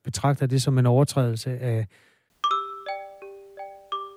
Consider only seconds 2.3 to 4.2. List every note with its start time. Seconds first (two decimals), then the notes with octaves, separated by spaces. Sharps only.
2.44 D6
2.51 G4 E6
2.86 D5 G5
3.22 G4
3.57 D5 G5
3.92 G4 D6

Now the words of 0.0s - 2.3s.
betragter det som en overtrædelse af,